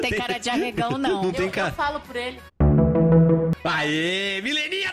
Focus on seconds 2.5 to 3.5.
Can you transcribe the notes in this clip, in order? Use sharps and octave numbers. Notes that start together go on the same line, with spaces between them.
D2
E3
E3
E3
E3